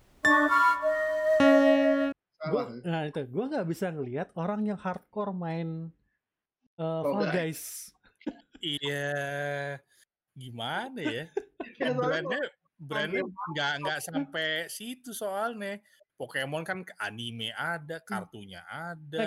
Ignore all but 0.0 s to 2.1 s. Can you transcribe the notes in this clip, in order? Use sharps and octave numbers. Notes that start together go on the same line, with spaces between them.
D4 D#5 C#6 A6
B5 C#6 F6
D#5
C#4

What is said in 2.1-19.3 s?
salah nah itu gua nggak bisa ngelihat orang yang hardcore main eh Fall Guys. Iya. Gimana ya? Ya, soalnya brandnya brandnya nggak nggak sampai situ soalnya. Pokemon kan anime ada, kartunya Nah, ada.